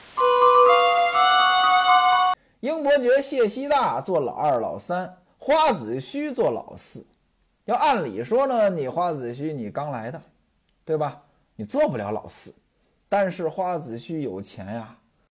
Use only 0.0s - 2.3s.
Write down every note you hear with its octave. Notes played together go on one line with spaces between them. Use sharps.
B4 C6 D6
C6 D6
D6
F5 C#6 D#6
F#5 D6 E6
D6
C#6 D#6
C#6 D#6
C6 D6
B5 C#6